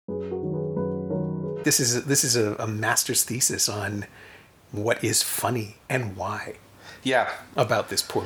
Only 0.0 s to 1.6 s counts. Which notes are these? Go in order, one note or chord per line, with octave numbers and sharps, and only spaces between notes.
F#2 G#4 B4
F#4 A#4
D#3 F#3
G#4 B4
F#2 G#4 B4
D#3 F#3 A#4 C#5
G#4 B4